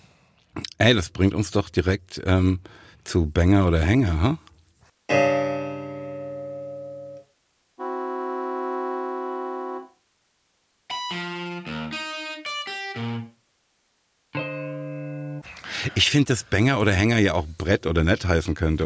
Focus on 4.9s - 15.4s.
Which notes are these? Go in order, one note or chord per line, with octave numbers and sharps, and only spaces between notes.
G2 C#3
C4 E4 F#4
B5
F3
D#2
D#4
D5
G4
A#2
D3 C5 D#5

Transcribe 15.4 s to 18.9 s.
Ich finde, dass Banger oder Hänger ja auch Brett oder Nett heißen könnte.